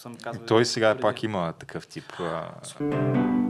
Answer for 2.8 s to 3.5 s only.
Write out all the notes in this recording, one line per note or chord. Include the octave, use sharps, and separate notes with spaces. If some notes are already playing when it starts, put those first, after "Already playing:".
Already playing: D3
G2 C3 C4
G2 B2 B3